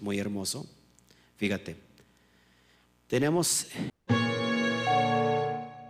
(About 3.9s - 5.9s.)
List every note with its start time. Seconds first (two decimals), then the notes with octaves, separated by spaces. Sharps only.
4.09 F#2 A#2 C#3 E3 C#5
4.87 D3 F#5